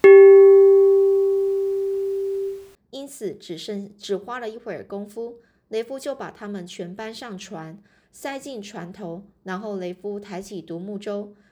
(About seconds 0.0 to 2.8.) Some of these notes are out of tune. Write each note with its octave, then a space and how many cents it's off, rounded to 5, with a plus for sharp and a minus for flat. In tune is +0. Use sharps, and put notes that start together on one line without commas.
G4 +0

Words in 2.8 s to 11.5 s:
因此只剩只花了一会儿功夫，雷夫就把它们全搬上船，塞进船头。然后雷夫抬起独木舟，